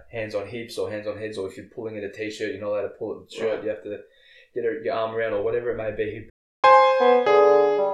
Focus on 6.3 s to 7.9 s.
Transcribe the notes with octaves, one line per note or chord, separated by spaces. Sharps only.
C5 G#5 C6
B3
D3 G#4
G3